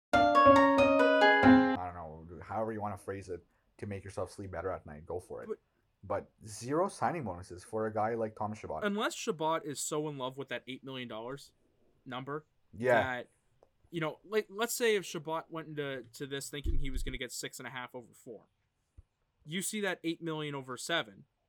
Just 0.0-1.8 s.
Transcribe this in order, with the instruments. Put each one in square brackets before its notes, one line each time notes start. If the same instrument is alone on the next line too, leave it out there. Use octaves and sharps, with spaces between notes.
[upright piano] D4 [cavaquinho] F5
[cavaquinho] C#5
[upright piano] C#4
[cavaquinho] A#5
[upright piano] C#4 [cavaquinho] D#5
[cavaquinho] B4
G#4
[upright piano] C4 [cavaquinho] F5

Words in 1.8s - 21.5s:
I don't know. However you want to phrase it to make yourself sleep better at night, go for it. But- But, zero signing bonuses for a guy like Thomas Chabot. unless Chabot is so in love with that eight million dollars number yeah, that you know, like let's say if Chabot went into to this thinking he was going to get six and a half over four, you see that eight million over seven,